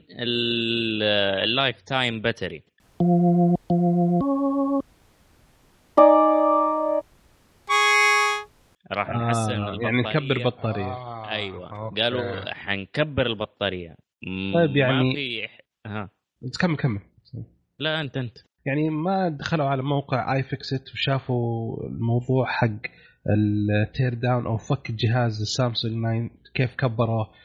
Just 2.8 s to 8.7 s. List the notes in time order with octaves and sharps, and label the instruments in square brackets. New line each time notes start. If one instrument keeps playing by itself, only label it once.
[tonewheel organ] F3
F3
C#4
[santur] D#4 D5 G#5
[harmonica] G#4 C#6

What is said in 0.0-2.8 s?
ال- ال lifetime battery